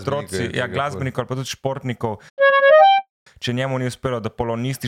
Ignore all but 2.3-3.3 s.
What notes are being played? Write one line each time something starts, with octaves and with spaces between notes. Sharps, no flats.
C#5
C#5
C#5
D#5
G5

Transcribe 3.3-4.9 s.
če njemu ni uspelo, da polonisti